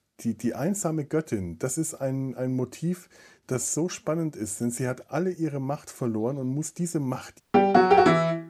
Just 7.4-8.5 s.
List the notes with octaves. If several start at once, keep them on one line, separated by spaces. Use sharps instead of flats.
G3 G4
F#3 F#4
G4
F#4
E3 E4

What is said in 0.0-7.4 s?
die, die einsame Göttin, das ist ein, ein Motiv, das so spannend ist, denn sie hat alle ihre Macht verloren und muss diese Macht